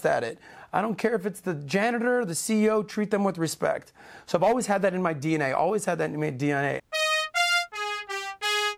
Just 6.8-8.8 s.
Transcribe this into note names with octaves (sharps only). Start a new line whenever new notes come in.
D#5
F5
G#4
G4
G#4